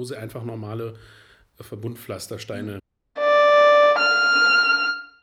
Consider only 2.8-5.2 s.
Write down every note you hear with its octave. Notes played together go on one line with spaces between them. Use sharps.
D5
F6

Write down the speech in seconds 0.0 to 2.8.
sie einfach normale Verbundpflastersteine